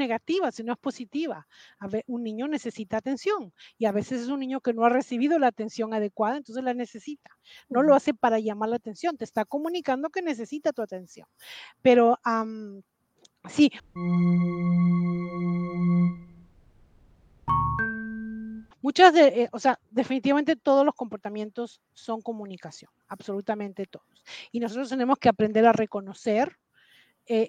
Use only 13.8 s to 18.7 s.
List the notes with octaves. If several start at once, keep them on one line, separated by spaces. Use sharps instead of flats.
F3 C#6 C7
D2 A#2 A#5 C#6
A3 G6